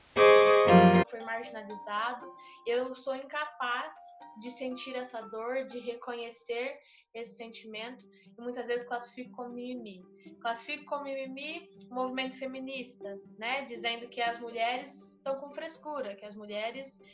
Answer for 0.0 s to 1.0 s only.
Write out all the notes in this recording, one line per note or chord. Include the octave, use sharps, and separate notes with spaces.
G#4 C5 D#5 C#6 D6
F#2 F3 G3 A#3 F4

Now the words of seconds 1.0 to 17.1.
foi marginalizado, eu sou incapaz de sentir essa dor, de reconhecer esse sentimento e muitas vezes classifico como mimimi. Classifico como mimimi o movimento feminista, né, dizendo que as mulheres estão com frescura, que as mulheres